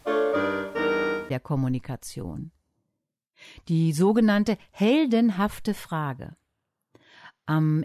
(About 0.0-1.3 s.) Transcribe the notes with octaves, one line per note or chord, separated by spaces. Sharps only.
A3 D4 F4 C#5 D5
G2 D#4 A#4 D5
E2 G3 D4 D#4 A#4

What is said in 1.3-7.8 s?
der Kommunikation. Die sogenannte heldenhafte Frage. Am